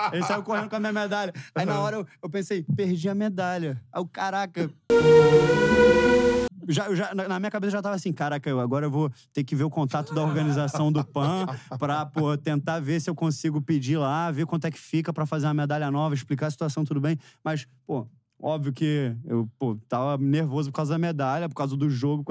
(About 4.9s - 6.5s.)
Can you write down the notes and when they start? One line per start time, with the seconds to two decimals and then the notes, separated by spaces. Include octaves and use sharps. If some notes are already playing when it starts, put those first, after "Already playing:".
Already playing: F#3 B3 D4 A#4
5.00 D#3
5.18 D3
5.35 F3
5.53 G#3 B4
5.70 D2
5.88 F3
6.06 B3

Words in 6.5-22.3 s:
Já, já, na na minha cabeça já tava assim, caraca, eu agora eu vou ter que ver o contato da organização do PAN pra, pô, tentar ver se eu consigo pedir lá, ver quanto é que fica pra fazer uma medalha nova, explicar a situação, tudo bem. Mas, pô, óbvio que eu, pô, tava nervoso por causa da medalha, por causa do jogo, por